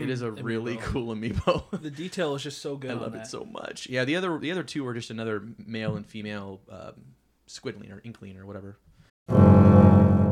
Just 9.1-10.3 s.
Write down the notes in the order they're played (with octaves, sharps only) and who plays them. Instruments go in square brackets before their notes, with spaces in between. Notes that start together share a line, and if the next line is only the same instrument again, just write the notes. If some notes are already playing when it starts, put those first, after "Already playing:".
[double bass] F#1 G#2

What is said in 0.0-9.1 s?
it is a amiibo. really cool amiibo. The detail is just so good. I love that. it so much. Yeah, the other the other two were just another male and female um, squidling or inkling or whatever.